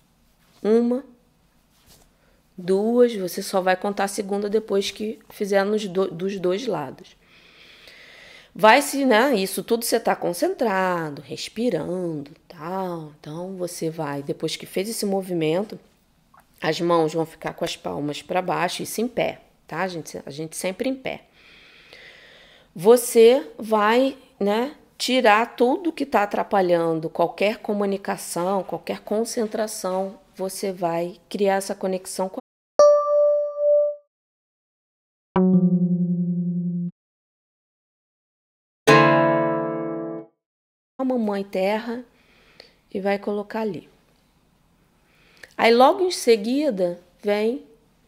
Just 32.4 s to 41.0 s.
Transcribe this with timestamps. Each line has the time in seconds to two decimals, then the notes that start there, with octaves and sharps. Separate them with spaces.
32.79 D5
35.36 F#3
35.53 F3
38.87 D3 E3 A#3 E4 C5 G#5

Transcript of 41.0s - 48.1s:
a mamãe terra e vai colocar ali. Aí logo em seguida vem